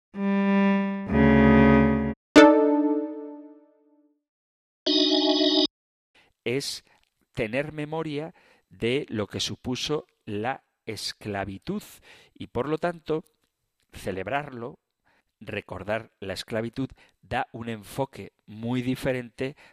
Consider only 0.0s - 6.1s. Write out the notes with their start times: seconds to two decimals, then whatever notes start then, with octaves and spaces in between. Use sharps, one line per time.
0.16 G3
1.08 D2 C#3
2.36 D4 D#4 A4
4.87 D4 D#4 F#4 D#5 E5 G#5